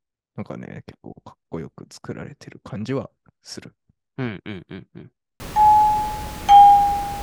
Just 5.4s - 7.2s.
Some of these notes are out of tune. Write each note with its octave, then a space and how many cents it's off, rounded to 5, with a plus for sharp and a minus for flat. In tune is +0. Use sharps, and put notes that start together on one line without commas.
G#5 +35
G#5 -45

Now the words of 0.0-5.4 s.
なんかね、結構かっこよく作られてる感じはする。うんうんうんうん。